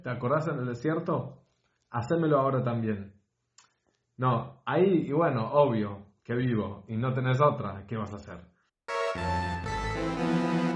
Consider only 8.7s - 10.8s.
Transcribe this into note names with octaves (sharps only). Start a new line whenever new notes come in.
A#4 C#5 E5
F2 A5
G#1 A4 B6
E3 C4
E3 F3 B3